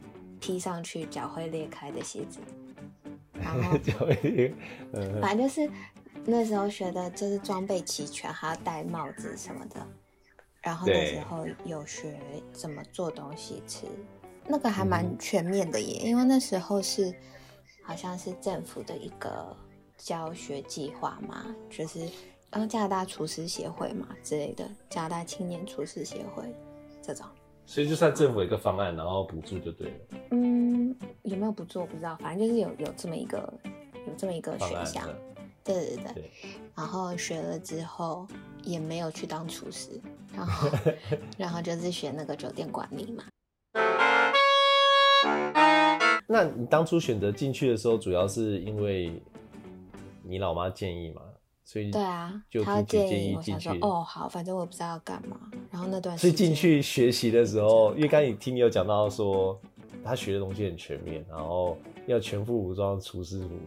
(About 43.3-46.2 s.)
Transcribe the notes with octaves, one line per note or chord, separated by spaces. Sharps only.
C3 F3 F#3 A3
D3 A#3 C#4 D4 C5
C#5
D2
E3 D#4
A3 A#3 E4 B4 E5 F5